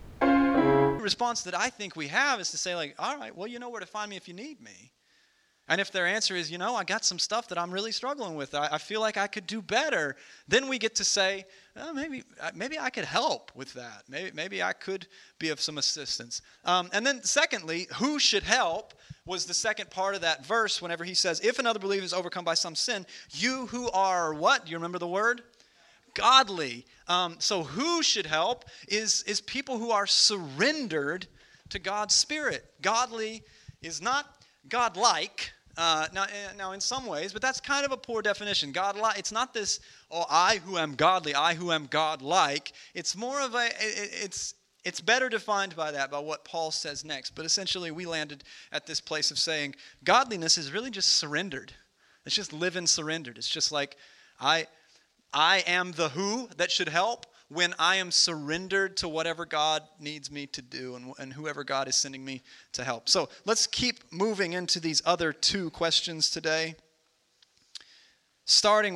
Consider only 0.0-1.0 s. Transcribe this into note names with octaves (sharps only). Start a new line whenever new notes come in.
C#4 F4 C5
C#3 C4 E4